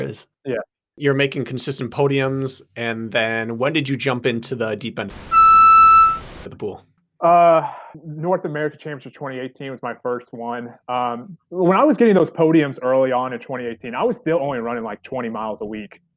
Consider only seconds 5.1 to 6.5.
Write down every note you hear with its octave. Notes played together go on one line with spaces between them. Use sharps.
E6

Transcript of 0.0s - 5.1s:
is. Yeah. You're making consistent podiums. And then when did you jump into the deep end